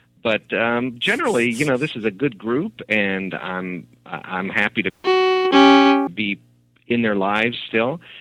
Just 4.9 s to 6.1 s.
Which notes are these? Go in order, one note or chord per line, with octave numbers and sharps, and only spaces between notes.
F#4
C#4 G4